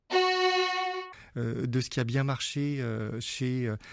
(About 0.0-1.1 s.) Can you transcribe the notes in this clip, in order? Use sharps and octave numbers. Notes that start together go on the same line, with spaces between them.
F#4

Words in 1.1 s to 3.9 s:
euh, de ce qui a bien marché euh, chez euh,